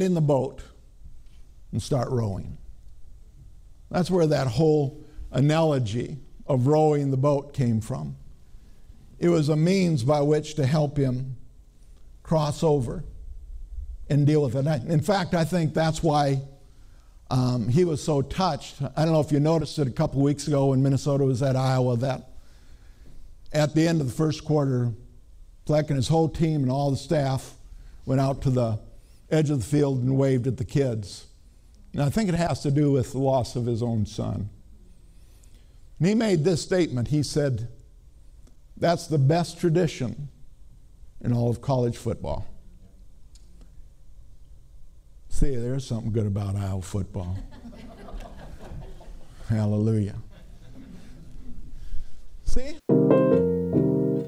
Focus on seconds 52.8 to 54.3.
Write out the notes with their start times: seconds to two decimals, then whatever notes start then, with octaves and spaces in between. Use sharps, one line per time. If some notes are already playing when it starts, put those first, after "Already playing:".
52.89 C3 D#3 G3 A#4
53.11 C5
53.31 F2 A#4
53.73 C3 D#3 G3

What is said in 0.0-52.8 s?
in the boat, and start rowing. That's where that whole analogy of rowing the boat came from. It was a means by which to help him cross over and deal with it. In fact, I think that's why um, he was so touched. I don't know if you noticed it a couple weeks ago when Minnesota was at Iowa that at the end of the first quarter, Fleck and his whole team and all the staff went out to the edge of the field and waved at the kids. And I think it has to do with the loss of his own son. And he made this statement. He said, That's the best tradition in all of college football. See, there's something good about Iowa football. Hallelujah. See,